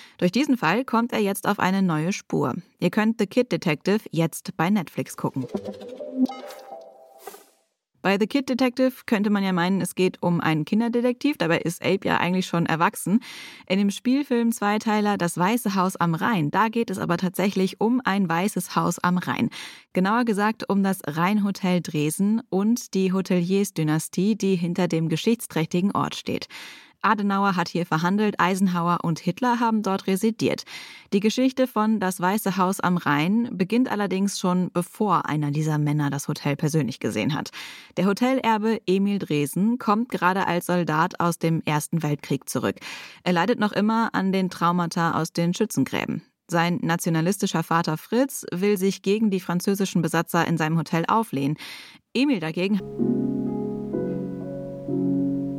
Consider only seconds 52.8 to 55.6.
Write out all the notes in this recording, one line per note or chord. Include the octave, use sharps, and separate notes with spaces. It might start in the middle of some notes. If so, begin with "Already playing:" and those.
Already playing: C#3 G#3 G#4
C#3 G#3 B3 F#4
G#4
C#3 F#3 C#4 B4
C#5
C#3 F#3 C#4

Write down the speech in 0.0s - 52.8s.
Durch diesen Fall kommt er jetzt auf eine neue Spur. Ihr könnt The Kid Detective jetzt bei Netflix gucken. Bei The Kid Detective könnte man ja meinen, es geht um einen Kinderdetektiv, dabei ist Abe ja eigentlich schon erwachsen. In dem Spielfilm Zweiteiler Das Weiße Haus am Rhein, da geht es aber tatsächlich um ein weißes Haus am Rhein. Genauer gesagt um das Rheinhotel Dresden und die Hoteliers-Dynastie, die hinter dem geschichtsträchtigen Ort steht. Adenauer hat hier verhandelt, Eisenhower und Hitler haben dort residiert. Die Geschichte von Das Weiße Haus am Rhein beginnt allerdings schon bevor einer dieser Männer das Hotel persönlich gesehen hat. Der Hotelerbe Emil Dresen kommt gerade als Soldat aus dem Ersten Weltkrieg zurück. Er leidet noch immer an den Traumata aus den Schützengräben. Sein nationalistischer Vater Fritz will sich gegen die französischen Besatzer in seinem Hotel auflehnen. Emil dagegen